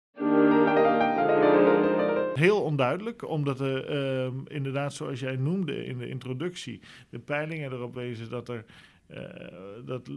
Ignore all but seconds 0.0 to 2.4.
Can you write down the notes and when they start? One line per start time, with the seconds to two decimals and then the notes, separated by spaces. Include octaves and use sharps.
0.19 D#3 A#3 D4 G4
0.51 A#5
0.67 G5
0.77 D#5
0.84 F5
1.01 G5
1.17 D3 F3 G#3 D#4 F5
1.29 D#5
1.42 D5
1.54 C5
1.67 A#4
1.83 C5
1.99 D5
2.08 A#4
2.16 C5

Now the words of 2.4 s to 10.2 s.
heel onduidelijk, omdat er uh, inderdaad, zoals jij noemde in de introductie, de peilingen erop wezen dat er. Uh, dat